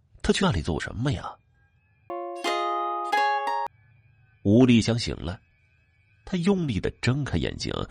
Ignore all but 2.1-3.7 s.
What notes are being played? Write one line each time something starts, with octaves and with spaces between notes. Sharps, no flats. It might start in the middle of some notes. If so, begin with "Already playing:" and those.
Already playing: F4 C#5
F4 G#4 D#5
G#4 C#5 G#5
A#5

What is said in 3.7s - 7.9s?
吴立想醒了，他用力的睁开眼睛，